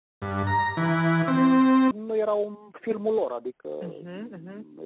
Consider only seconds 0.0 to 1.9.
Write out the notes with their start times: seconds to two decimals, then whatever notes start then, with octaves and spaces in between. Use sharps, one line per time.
0.22 G2
0.47 A#5
0.77 E3
1.28 C4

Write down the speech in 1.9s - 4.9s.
nu era un filmul lor, adică uh-huh, uh-huh.